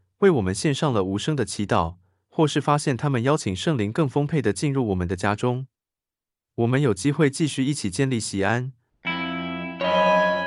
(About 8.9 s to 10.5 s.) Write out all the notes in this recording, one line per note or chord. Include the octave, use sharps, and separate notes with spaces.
F2 E4
F#2 F3 C#5 D#5 G#5 B5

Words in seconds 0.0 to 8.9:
为我们献上了无声的祈祷，或是发现他们邀请圣灵更丰沛的进入我们的家中。我们有机会继续一起建立喜安，